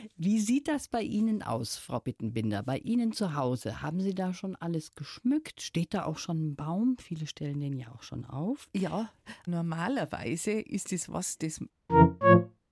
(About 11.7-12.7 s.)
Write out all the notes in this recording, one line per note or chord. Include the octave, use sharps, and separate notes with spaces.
F2 C#3 E3 A#4
A2 F3 C#5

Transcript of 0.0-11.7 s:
Wie sieht das bei Ihnen aus, Frau Bittenbinder? Bei Ihnen zu Hause, haben Sie da schon alles geschmückt? Steht da auch schon ein Baum? Viele stellen den ja auch schon auf. Ja, normalerweise ist es was, das